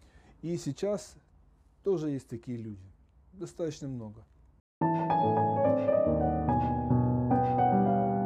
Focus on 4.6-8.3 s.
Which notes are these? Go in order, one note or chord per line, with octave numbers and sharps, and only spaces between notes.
E3 A5
A5
G#5
A2
G#5
C#5
C4 D5
D5
D#5
D#2
F#5
B2 G#5
B2
B3 G5
F#5
G3
F5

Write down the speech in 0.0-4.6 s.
И сейчас тоже есть такие люди, достаточно много,